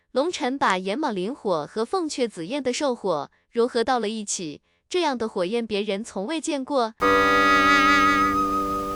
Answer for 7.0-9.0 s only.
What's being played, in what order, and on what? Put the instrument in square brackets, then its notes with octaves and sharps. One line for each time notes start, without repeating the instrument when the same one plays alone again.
[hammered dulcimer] G2 [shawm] C#4 [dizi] D#6